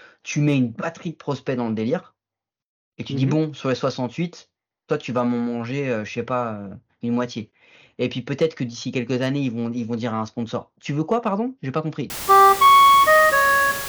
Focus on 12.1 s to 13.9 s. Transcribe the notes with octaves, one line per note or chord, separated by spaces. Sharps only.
G4
C#6
D#5
C#5